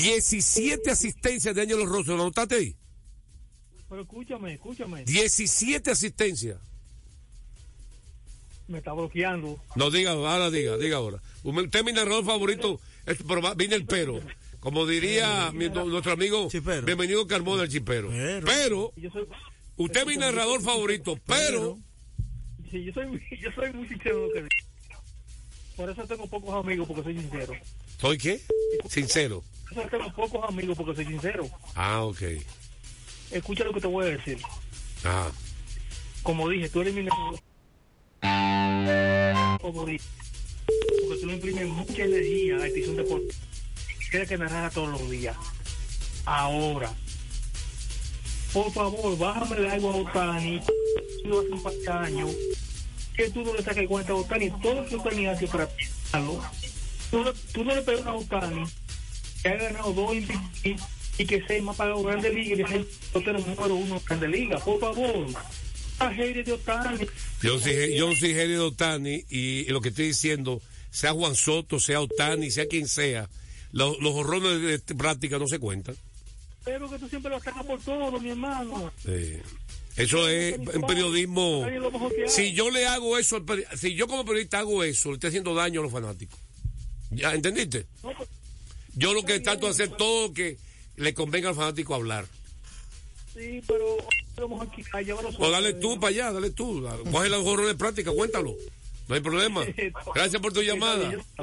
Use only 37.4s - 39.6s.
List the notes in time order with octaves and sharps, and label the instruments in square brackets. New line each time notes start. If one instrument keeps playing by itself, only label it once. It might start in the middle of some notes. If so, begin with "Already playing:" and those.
[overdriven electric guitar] G2 [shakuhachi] A5
[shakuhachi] D5
C6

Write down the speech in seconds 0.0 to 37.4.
17 asistencias de Ángelo Rosso. ¿Lo notaste ahí? Pero escúchame, escúchame. 17 asistencias. Me está bloqueando. No, diga, ahora diga, diga ahora. Usted es mi narrador favorito, es- pero viene el pero. Como diría mi- nuestro amigo, Chipero. bienvenido Carmona el chipero. Pero. Pero, Yo soy, usted es mi narrador favorito, pero, sí, yo soy, yo soy muy sincero en lo que digo. Por eso tengo pocos amigos, porque soy sincero. ¿soy qué? Sincero. Por eso tengo pocos amigos, porque soy sincero. Ah, ok. Escucha lo que te voy a decir. Ah, Como dije, tú eres mi narrador